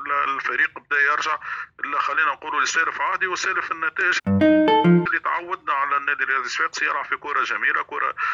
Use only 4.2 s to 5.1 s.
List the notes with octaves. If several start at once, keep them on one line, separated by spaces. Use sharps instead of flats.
G2
D#4
A4
F3